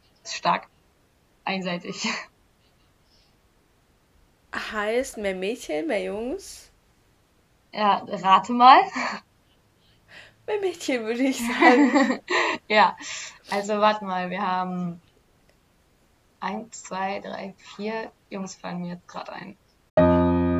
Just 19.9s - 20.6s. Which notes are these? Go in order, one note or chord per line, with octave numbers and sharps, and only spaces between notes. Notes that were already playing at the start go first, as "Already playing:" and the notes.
F2 D#5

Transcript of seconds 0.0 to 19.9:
ist stark einseitig. Heißt mehr Mädchen, mehr Jungs? Ja, rate mal. Bei Mädchen würde ich sagen. ja, also warte mal, wir haben eins, zwei, drei, vier Jungs fallen mir jetzt gerade ein.